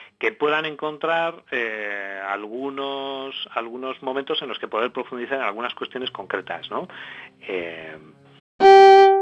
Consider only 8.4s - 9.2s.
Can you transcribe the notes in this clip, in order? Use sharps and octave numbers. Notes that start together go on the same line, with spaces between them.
G4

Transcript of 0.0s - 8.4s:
que puedan encontrar eh, algunos algunos momentos en los que poder profundizar en algunas cuestiones concretas no Eh,